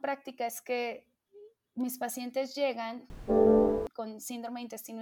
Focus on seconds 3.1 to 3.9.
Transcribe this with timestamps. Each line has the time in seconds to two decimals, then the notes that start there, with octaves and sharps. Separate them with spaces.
3.29 G2 A3
3.46 G2
3.64 E3